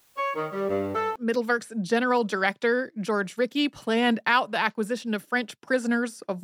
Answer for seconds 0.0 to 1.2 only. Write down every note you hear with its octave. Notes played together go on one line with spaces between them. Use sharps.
C#5
D#3
G3
G2
A4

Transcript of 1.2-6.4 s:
Mittelwerk's general director, George Rickhey, planned out the acquisition of French prisoners of